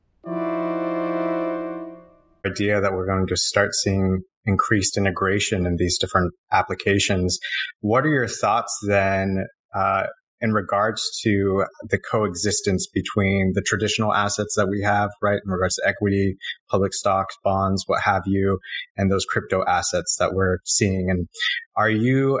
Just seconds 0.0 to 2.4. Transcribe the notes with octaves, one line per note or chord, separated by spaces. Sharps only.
F3 D#4 E4 F#4 C5 D5